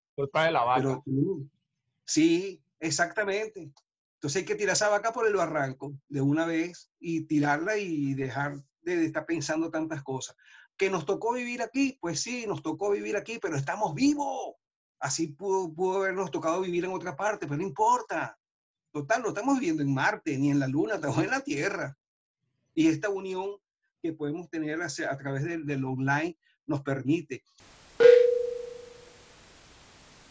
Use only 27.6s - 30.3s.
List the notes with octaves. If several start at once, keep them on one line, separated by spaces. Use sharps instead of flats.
A#4 B4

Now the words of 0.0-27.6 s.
Culpa de la vaca. sí, exactamente. Entonces hay que tirar esa vaca por el barranco de una vez y tirarla y dejar de, estar pensando tantas cosas. ¿Que nos tocó vivir aquí? Pues sí, nos tocó vivir aquí, pero estamos vivos. Así pudo, habernos tocado vivir en otra parte, pero no importa. Total, no estamos viviendo en Marte ni en la Luna, estamos en la Tierra. Y esta unión que podemos tener a, través del, online nos permite.